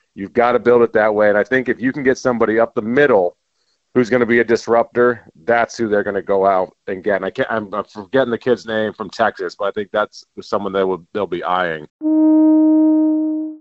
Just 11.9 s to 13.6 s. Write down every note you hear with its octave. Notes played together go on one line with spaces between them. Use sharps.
D#4